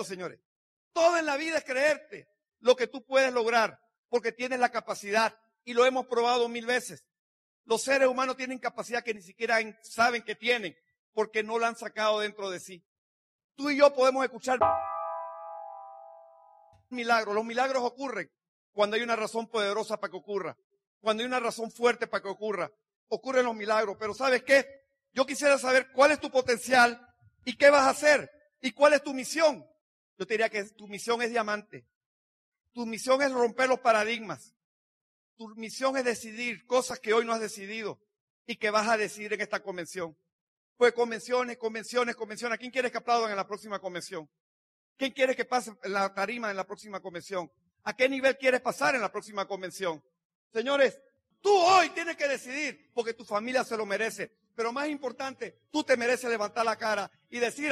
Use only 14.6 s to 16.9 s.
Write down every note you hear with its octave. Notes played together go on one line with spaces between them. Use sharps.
E5 G5 G#5 B5 D6 D#6